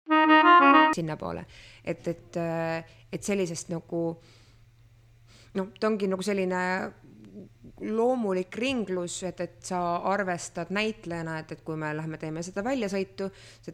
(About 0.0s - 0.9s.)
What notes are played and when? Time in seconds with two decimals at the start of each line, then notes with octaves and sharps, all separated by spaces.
0.09 D#4
0.27 D#4
0.44 F4
0.60 C#4
0.73 D#4